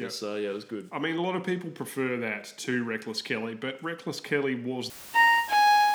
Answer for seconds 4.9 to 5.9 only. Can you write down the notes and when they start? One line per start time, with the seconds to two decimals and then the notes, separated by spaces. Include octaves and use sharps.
5.15 A#5
5.50 G#5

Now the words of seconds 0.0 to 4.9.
yeah. So yeah, it was good. I mean, a lot of people prefer that to Reckless Kelly, but Reckless Kelly was